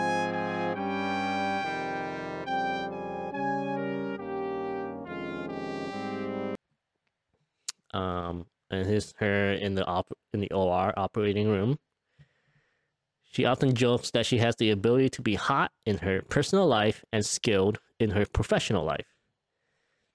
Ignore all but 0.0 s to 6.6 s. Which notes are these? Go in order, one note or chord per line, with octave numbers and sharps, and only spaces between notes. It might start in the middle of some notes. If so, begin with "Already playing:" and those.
Already playing: G#2 F3 C4 G#5
G#5
G2 G3 C#4 G5
F2 C3 D#3 G3
F2 C#3 G3 C4 G5
G#5
C#3 G3 C#4 G#5
A#4
G2 D#3 A#3 C#4 G4
F2 C3 D#3 G#3 C#4 F4
G4
G#2 G3 C4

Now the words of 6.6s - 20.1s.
Um, and here's her in the op- in the OR operating room. She often jokes that she has the ability to be hot in her personal life and skilled in her professional life.